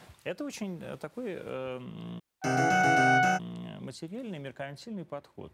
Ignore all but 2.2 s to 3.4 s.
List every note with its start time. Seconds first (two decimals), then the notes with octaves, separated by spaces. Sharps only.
2.44 C3 D#3 F#5
2.57 C#3 E3
2.70 D#3 F#3
2.84 C#3 E3
2.97 C3 D#3
3.23 D#3 F#3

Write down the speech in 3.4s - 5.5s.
материальный, меркантильный подход.